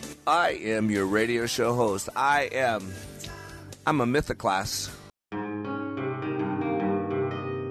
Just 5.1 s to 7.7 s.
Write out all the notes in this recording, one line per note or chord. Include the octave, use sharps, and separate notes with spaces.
G#2
C#4
C3
D#3
G2
A#3
G2
C3
D#5